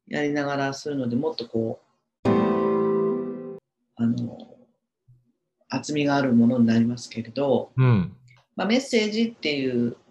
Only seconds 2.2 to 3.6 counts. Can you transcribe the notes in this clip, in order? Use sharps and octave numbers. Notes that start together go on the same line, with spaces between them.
E3 G3 A3 B3 G4 C5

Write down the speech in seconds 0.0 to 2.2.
やりながらするので、もっとこ